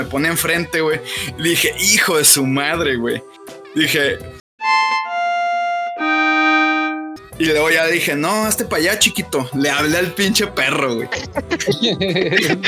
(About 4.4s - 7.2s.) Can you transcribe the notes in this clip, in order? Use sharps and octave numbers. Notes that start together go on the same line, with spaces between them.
A5 C6
F5
D#4 G5